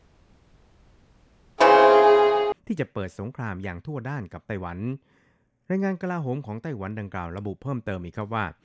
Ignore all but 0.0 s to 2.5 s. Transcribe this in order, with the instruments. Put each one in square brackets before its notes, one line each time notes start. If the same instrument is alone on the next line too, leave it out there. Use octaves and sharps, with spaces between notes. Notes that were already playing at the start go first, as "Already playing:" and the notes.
[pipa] C#3 E3 C4 [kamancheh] G#4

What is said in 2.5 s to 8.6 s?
ที่จะเปิดสงครามอย่างทั่วด้านกับไต้หวันรายงานกลาโหมของไต้หวันดังกล่าวระบุเพิ่มเติมอีกครับว่า